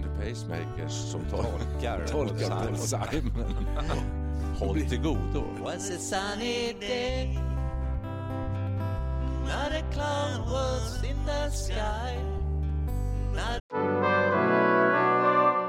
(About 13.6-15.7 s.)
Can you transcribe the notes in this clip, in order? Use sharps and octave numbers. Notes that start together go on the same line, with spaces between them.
G2 D3 F#3 B3 D4 A4 B4
C5 D5
B2 F#3 A3 C#4 E4 B4 C#5
B2 F#3 B3 D4
C5 D5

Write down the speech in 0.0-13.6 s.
the Pacemakers som tolkar, tolkar Simon. Håll till godo. Was a sunny day Not a cloud was in the sky Not